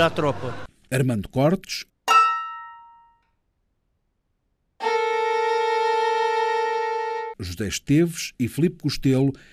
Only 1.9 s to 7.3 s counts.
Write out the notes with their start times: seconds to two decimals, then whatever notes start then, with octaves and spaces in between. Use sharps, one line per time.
2.08 A#5 E6
4.81 A4 A#4